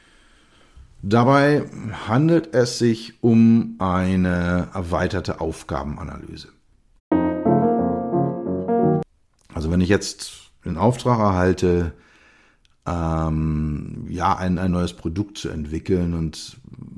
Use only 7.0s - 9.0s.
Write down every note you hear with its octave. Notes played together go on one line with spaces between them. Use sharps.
F2 D#4
C#3 F3 A3
A#3
F2
C#3 F3
F#2
A#3
D#3 F#3